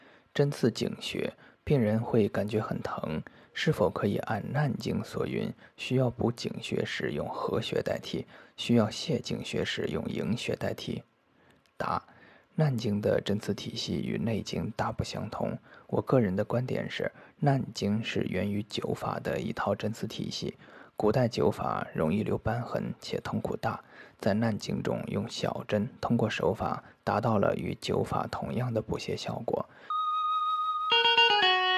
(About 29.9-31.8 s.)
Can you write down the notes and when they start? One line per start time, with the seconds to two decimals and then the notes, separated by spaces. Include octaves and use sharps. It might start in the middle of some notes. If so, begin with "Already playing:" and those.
Already playing: D#6
30.92 A#4 F#6
31.05 A#4
31.17 A#4 F#6
31.30 G#4
31.38 G#6
31.42 F#4 A#6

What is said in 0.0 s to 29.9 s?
针刺颈穴。病人会感觉很疼，是否可以按《难经》所云，需要补颈穴时用合穴代替，需要泻颈穴时用营穴代替？答：《难经》的针刺体系与《内经》大不相同。我个人的观点是，《难经》是源于灸法的一套针刺体系。古代灸法容易留瘢痕且痛苦大，在《难经》中用小针通过手法达到了与灸法同样的补泻效果。